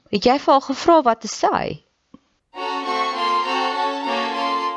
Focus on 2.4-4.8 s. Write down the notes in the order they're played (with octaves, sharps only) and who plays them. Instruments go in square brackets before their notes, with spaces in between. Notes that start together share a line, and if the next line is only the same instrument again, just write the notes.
[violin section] C#4 F#4 A4 A#5
A3 C4 F#4 A4 C#6
A#3 F4 A4 C6
C4 F#4 A4 A#5
C#4 A4 A5
A#3 C#4 F#4 A4 A#5
A#3 F4 A4 C6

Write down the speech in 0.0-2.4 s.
Het jy vir haar gevra wat te sê?